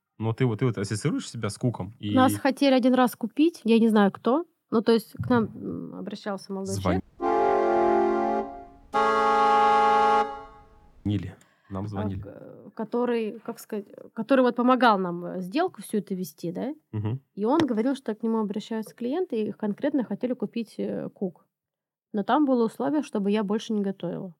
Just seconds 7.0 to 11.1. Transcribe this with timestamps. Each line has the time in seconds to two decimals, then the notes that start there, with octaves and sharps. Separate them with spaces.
7.22 A3 C#4 F4 G4
8.94 A3 C#4 G#4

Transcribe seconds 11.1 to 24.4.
звонили. Нам звонили. а, к- который, как сказать, который вот помогал нам э, сделку всю это вести, да, Мгм. и он говорил, что к нему обращаются клиенты и конкретно хотели купить э, кук. Но там было условие, чтобы я больше не готовила.